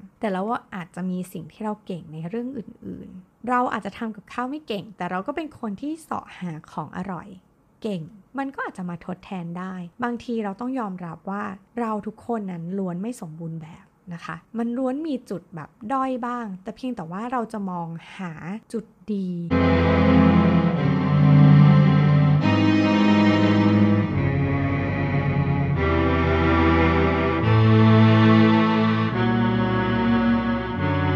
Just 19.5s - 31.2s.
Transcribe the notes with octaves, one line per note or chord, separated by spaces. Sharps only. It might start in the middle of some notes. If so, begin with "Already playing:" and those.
Already playing: F2 C3 E3 G#3 C4
F#2 D3 G3 C4
G#2 E3 G3 C4 D#4
G1 F2 C#3
E2 C3 E3 G3
A2 E3 A3
C2 A#2 F#3
F#2 D3 F#3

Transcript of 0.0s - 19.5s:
แต่เราว่าอาจจะมีสิ่งที่เราเก่งในเรื่องอื่น ๆ เราอาจจะทำกับข้าวไม่เก่ง แต่เราก็เป็นคนที่เสาะหาของอร่อยเก่งมันก็อาจจะมาทดแทนได้ บางทีเราต้องยอมรับว่าเราทุกคนนั้นล้วนไม่สมบูรณ์แบบ นะคะ มันล้วนมีจุดแบบด้อยบ้าง แต่เพียงแต่ว่าเราจะมองหาจุดดี